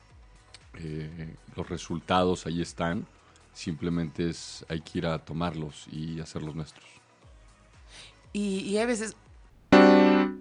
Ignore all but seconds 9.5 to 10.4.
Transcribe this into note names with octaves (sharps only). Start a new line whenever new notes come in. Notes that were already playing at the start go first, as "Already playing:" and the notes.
G3 C4 D4 F#4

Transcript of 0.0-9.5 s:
eh, los resultados ahí están. Simplemente es, hay que ir a tomarlos y hacerlos nuestros. Y, y hay veces